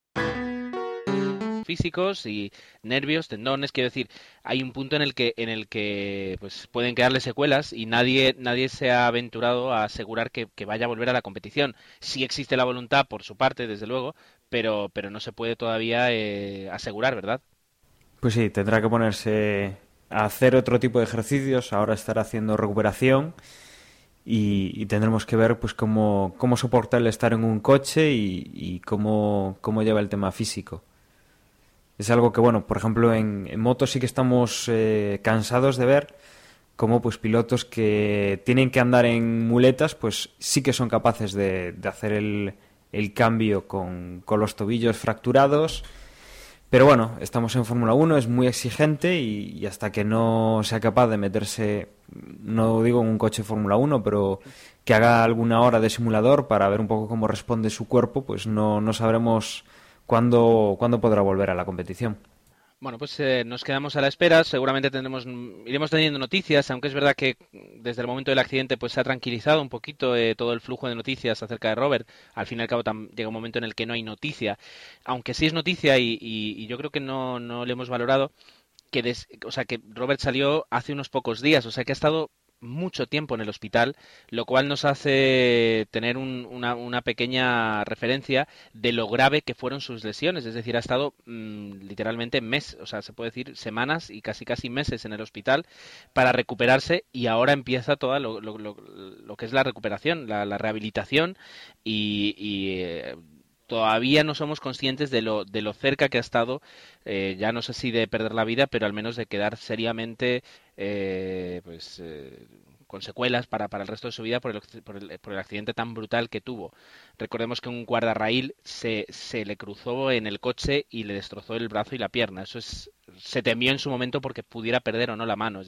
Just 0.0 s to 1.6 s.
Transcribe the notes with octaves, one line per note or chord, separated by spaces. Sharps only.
C#2 A2 B4 G#6 A6 B6
B3
F#4 A#4
C#3 G3
A3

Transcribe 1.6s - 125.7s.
físicos y nervios, tendones, quiero decir, hay un punto en el que en el que pues pueden quedarle secuelas y nadie nadie se ha aventurado a asegurar que, que vaya a volver a la competición. Sí existe la voluntad por su parte, desde luego, pero pero no se puede todavía eh, asegurar, ¿verdad? Pues sí, tendrá que ponerse a hacer otro tipo de ejercicios, ahora estará haciendo recuperación y, tendremos que ver pues cómo, cómo el estar en un coche y, cómo, cómo lleva el tema físico. Es algo que, bueno, por ejemplo, en, en moto sí que estamos eh, cansados de ver cómo pues pilotos que tienen que andar en muletas, pues sí que son capaces de, de hacer el, el cambio con, con los tobillos fracturados. Pero bueno, estamos en Fórmula 1, es muy exigente y, hasta que no sea capaz de meterse, no digo en un coche Fórmula 1, pero que haga alguna hora de simulador para ver un poco cómo responde su cuerpo, pues no, no sabremos cuándo, cuándo podrá volver a la competición. Bueno, pues eh, nos quedamos a la espera. Seguramente tendremos, iremos teniendo noticias, aunque es verdad que desde el momento del accidente pues se ha tranquilizado un poquito eh, todo el flujo de noticias acerca de Robert. Al fin y al cabo llega un momento en el que no hay noticia, aunque sí es noticia y, y- y yo creo que no, no le hemos valorado que, des- o sea, que Robert salió hace unos pocos días, o sea que ha estado mucho tiempo en el hospital, lo cual nos hace tener un- una, una pequeña referencia de lo grave que fueron sus lesiones. Es decir, ha estado mm, literalmente meses, o sea, se puede decir semanas y casi casi meses en el hospital para recuperarse y ahora empieza toda lo, lo- que es la recuperación, la, la rehabilitación y, y, eh, todavía no somos conscientes de lo, de lo cerca que ha estado, eh, ya no sé si de perder la vida, pero al menos de quedar seriamente eh, pues, eh, con secuelas para, para el resto de su vida por el, por, el, por el accidente tan brutal que tuvo. Recordemos que un guardarraíl se, se le cruzó en el coche y le destrozó el brazo y la pierna. Eso es, se temió en su momento porque pudiera perder o no la mano, es